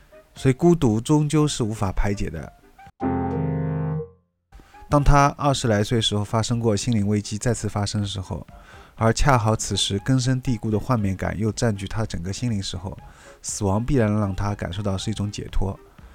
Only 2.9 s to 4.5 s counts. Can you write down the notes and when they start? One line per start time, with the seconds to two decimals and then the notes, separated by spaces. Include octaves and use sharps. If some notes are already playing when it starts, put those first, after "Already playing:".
3.01 F2 C3 F3 G#3 C4
3.32 D#3